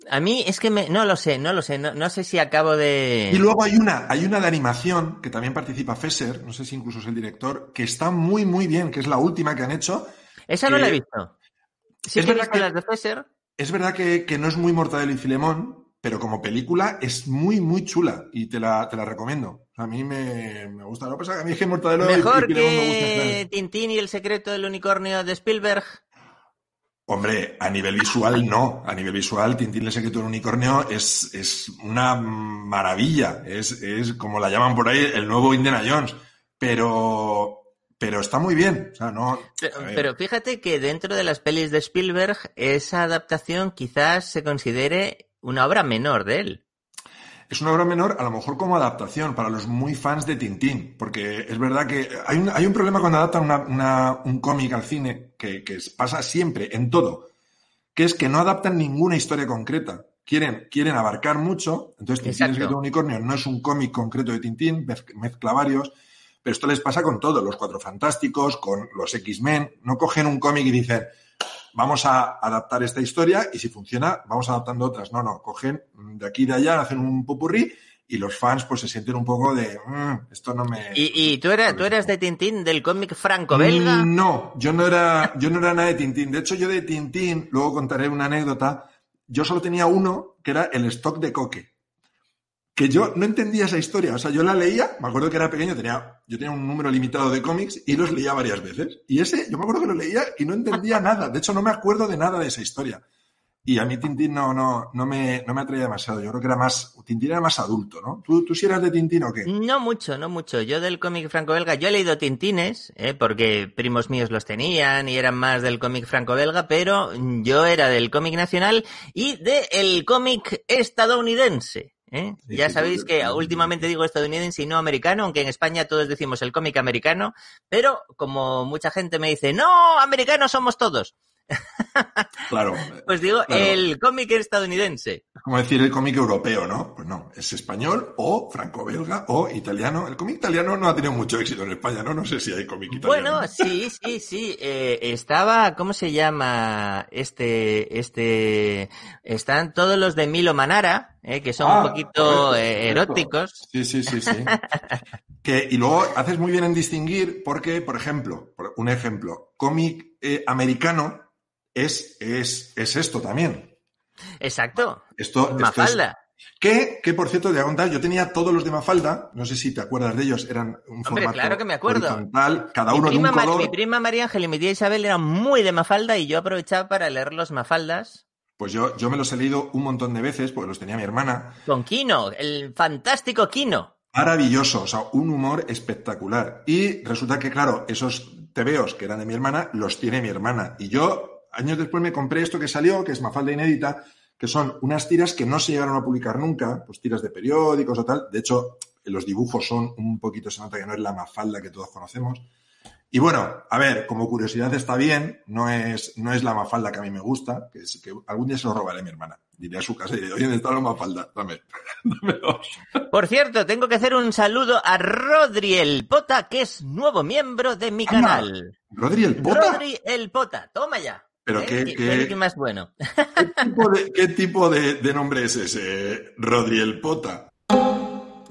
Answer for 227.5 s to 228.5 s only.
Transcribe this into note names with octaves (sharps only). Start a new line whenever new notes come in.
G#3 C4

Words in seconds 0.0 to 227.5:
A mí es que me, no lo sé, no lo sé, no, no sé si acabo de... Y luego hay una, hay una de animación que también participa Fesser, no sé si incluso es el director, que está muy, muy bien, que es la última que han hecho. Esa no la he visto. Sí es que he verdad visto que- las de Fesser. Es verdad que, que no es muy Mortadelo y Filemón, pero como película es muy, muy chula y te la, te la recomiendo. A mí me, me gusta. Lo que pasa es que a mí es que Mortadelo y- Mejor y me gustan. que. Tintín y el secreto del unicornio de Spielberg. Hombre, a nivel visual no. A nivel visual, Tintín el secreto del unicornio es, es una maravilla. Es, es, como la llaman por ahí, el nuevo Indiana Jones. Pero, pero está muy bien. O sea, no. Pero, a ver. pero fíjate que dentro de las pelis de Spielberg, esa adaptación quizás se considere una obra menor de él. Es una obra menor, a lo mejor como adaptación para los muy fans de Tintín, porque es verdad que hay un, hay un problema cuando adaptan una- una- un cómic al cine, que, que pasa siempre, en todo, que es que no adaptan ninguna historia concreta. Quieren, quieren abarcar mucho, entonces Tintín Exacto. el unicornio no es un cómic concreto de Tintín, mez- mezcla varios, pero esto les pasa con todo, los Cuatro Fantásticos, con los X-Men, no cogen un cómic y dicen, vamos a adaptar esta historia y si funciona, vamos adaptando otras. No, no, cogen de aquí y de allá, hacen un popurrí y los fans pues se sienten un poco de, "Mm, esto no me... ¿Y, y tú, eras, tú eras de Tintín del cómic franco-belga? Mm, No, yo no era, yo no era nada de Tintín. De hecho, yo de Tintín, luego contaré una anécdota, yo solo tenía uno, que era el stock de Coque. Que yo no entendía esa historia. O sea, yo la leía, me acuerdo que era pequeño, tenía, yo tenía un número limitado de cómics y los leía varias veces. Y ese, yo me acuerdo que lo leía y no entendía nada. De hecho, no me acuerdo de nada de esa historia. Y a mí Tintín no, no, no me, no me atraía demasiado. Yo creo que era más, Tintín era más adulto, ¿no? ¿Tú, tú sí eras de Tintín o qué? No mucho, no mucho. Yo del cómic franco-belga, yo he leído Tintines, ¿eh? porque primos míos los tenían y eran más del cómic franco-belga, pero yo era del cómic nacional y del cómic estadounidense. ¿Eh? Sí, ya sí, sabéis sí, que últimamente digo estadounidense y no americano, aunque en España todos decimos el cómic americano, pero como mucha gente me dice, no, americanos somos todos, Claro. pues digo Claro. el cómic estadounidense. Es como decir el cómic europeo, ¿no? Pues no, es español o franco-belga o italiano. El cómic italiano no ha tenido mucho éxito en España, ¿no? No sé si hay cómic italiano. Bueno, sí, sí, sí. eh, estaba, ¿cómo se llama? Este, este, están todos los de Milo Manara, eh, que son Ah, un poquito correcto, eh, correcto. eróticos. Sí, sí, sí, sí. que, y luego haces muy bien en distinguir porque, por ejemplo, por un ejemplo, cómic eh, americano es, es, es esto también. Exacto. Esto, esto es- Mafalda. que, que, por cierto, te voy a contar, yo tenía todos los de Mafalda, no sé si te acuerdas de ellos, eran un Hombre, formato claro que me acuerdo. horizontal, cada Mi uno de un color. mi prima María Ángel y mi tía Isabel eran muy de Mafalda y yo aprovechaba para leer los Mafaldas Pues yo, yo me los he leído un montón de veces porque los tenía mi hermana. con Kino, el fantástico Kino. Maravilloso, o sea, un humor espectacular. Y resulta que, claro, esos tebeos que eran de mi hermana, los tiene mi hermana. Y yo, años después, me compré esto que salió, que es Mafalda Inédita, que son unas tiras que no se llegaron a publicar nunca, pues tiras de periódicos o tal. De hecho, los dibujos son un poquito, se nota que no es la Mafalda que todos conocemos. Y bueno, a ver, como curiosidad está bien, no es, no es la Mafalda que a mí me gusta, que, es, que algún día se lo robaré a mi hermana. Diré a su casa y diré, oye, ¿dónde está la Mafalda? Dame, dame dos. Por cierto, tengo que hacer un saludo a Rodri el Pota, que es nuevo miembro de mi canal. Rodri el Pota. Rodri el Pota, toma ya. Pero ¿Eh? qué- ¿Qué, qué- más bueno. ¿Qué tipo de, qué tipo de- de nombre es ese, Rodri el Pota?